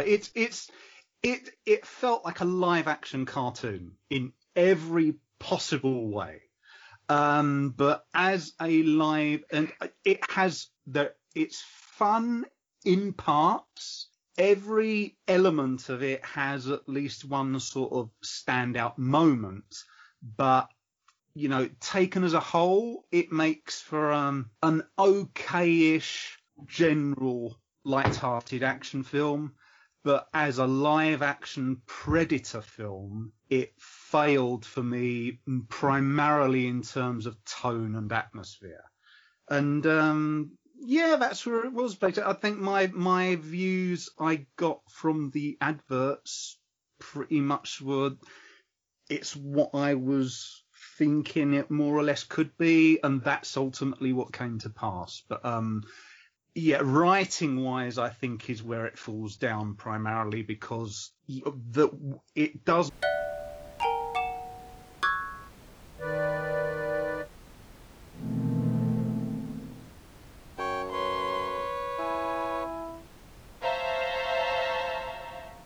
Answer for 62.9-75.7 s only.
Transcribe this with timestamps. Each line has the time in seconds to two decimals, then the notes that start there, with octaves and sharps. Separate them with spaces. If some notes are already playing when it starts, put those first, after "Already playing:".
63.02 D5 E5 F#5 F#6 G7
63.80 A#4 G5 G#5 A#5
64.15 F#5 D6 E7
65.03 C#6 D6 E6 F#6 G#6
65.99 D#3 B4 D5
68.15 B2 D#3 E3 A3 A#3 C4
70.58 F#2 C#5 G5
70.92 B4 C#5 C6
71.99 E4 G#5
73.62 C5 C#5 E5 F5 A5 A#5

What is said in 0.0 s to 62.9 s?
It's it's it it felt like a live action cartoon in every possible way. Um, but as a live and it has the it's fun in parts. Every element of it has at least one sort of standout moment, but you know, taken as a whole, it makes for um, an okayish general light-hearted action film. But as a live-action Predator film, it failed for me primarily in terms of tone and atmosphere. And um, yeah, that's where it was. But I think my my views I got from the adverts pretty much were it's what I was thinking it more or less could be, and that's ultimately what came to pass. But um, yeah, writing wise, I think is where it falls down primarily because the it does